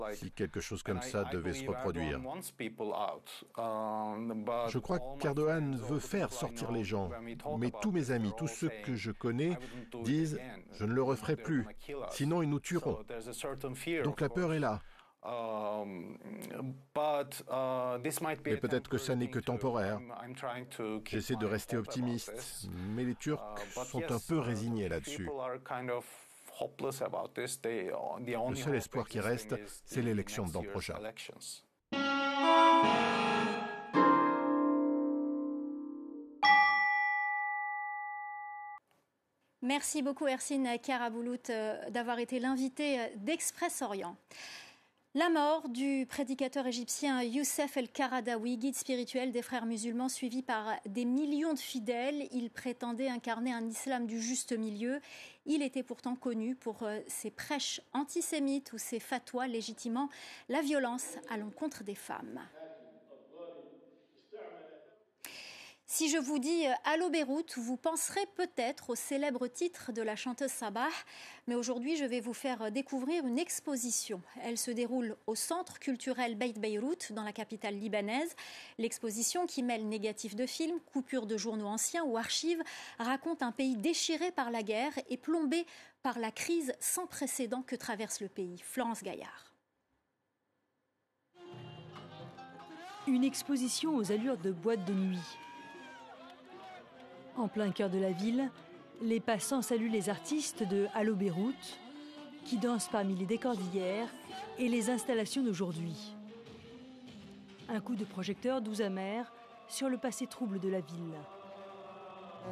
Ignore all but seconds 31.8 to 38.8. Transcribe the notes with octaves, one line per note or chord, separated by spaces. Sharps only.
C#4
E4 D6
G#3 A#3 G#5
C4 D4 E4 G#4 A#4 C5
G#5 D6 B6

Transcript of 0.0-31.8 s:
si quelque chose comme ça devait se reproduire. Um, je crois qu'Erdogan veut faire sortir les gens, mais tous mes amis, tous ceux que je connais, disent⁇ je ne le referai plus, sinon ils nous tueront⁇ Donc la peur est là. Um, uh, mais peut-être que ça n'est que temporaire. J'essaie de rester optimiste, mais les Turcs uh, sont un peu résignés là-dessus. Le seul espoir qui reste, c'est l'élection de l'an prochain.